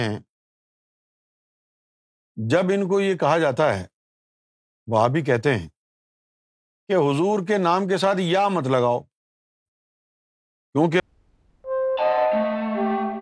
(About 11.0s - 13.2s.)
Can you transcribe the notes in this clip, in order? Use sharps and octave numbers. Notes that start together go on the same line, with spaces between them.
C5
D#5 F#5 A5
A3
G4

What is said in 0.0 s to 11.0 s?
ہیں، جب ان کو یہ کہا جاتا ہے، وہ بھی کہتے ہیں کہ حضور کے نام کے ساتھ یا مت لگاؤ، کیونکہ